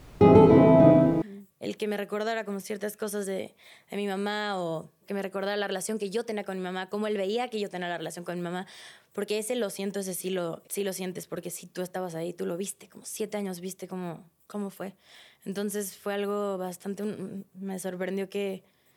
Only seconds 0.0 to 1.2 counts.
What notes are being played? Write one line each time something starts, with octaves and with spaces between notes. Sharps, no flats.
A2 E3 A3 C4 D#4 G#4
A4
C#3 E3 C4 D#4 E4
C#3 E3 C4 D#4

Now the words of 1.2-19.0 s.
el que me recordara como ciertas cosas de, mi mamá o que me recordara la relación que yo tenía con mi mamá, cómo él veía que yo tenía la relación con mi mamá, porque ese lo siento, ese sí lo, sí lo sientes, porque si tú estabas ahí, tú lo viste, como siete años viste cómo, cómo fue. Entonces fue algo bastante, me sorprendió que